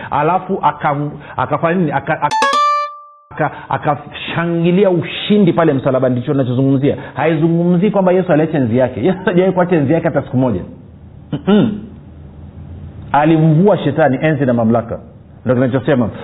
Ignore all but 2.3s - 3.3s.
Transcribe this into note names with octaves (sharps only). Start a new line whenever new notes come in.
A5
C#5
D5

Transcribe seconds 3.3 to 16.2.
Akashangilia aka, aka ushindi pale msalabani. Ndicho nachozungumzia haizungumzii kwamba yesu aliacha enzi yake. Yesu hajawai kuacha enzi yake hata siku moja alimvua shetani enzi na mamlaka. Ndo kinachosema.